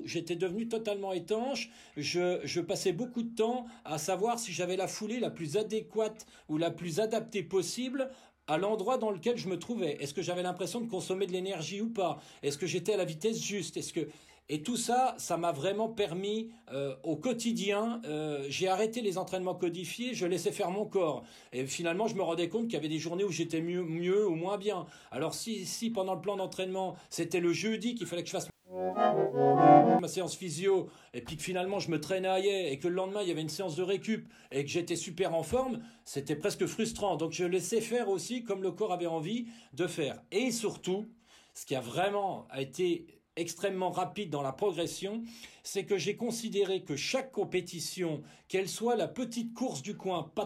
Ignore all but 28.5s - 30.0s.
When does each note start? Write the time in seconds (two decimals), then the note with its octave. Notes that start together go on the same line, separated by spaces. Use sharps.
28.67 F#2 F#3
28.94 G#3 A3 B3 F4 G#4 D#5
29.09 D#3 F3 G3
29.29 C#3 B3
29.53 D3 E3 B3 C4 F4 F#4
29.78 E3 F#3 A#3 B3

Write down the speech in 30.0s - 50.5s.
ma séance physio, et puis que finalement je me traînaillais et que le lendemain il y avait une séance de récup et que j'étais super en forme, c'était presque frustrant. Donc je laissais faire aussi comme le corps avait envie de faire. Et surtout, ce qui a vraiment été extrêmement rapide dans la progression, c'est que j'ai considéré que chaque compétition, qu'elle soit la petite course du coin, pas